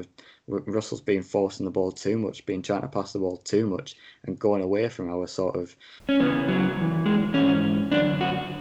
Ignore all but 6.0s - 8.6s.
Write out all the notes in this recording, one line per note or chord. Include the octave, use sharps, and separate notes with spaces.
C#4
E2 C#3 E3 B3
F#3
F#2 E3
G#3
G#2 E3 C#4
F#2 D3 D4
F#4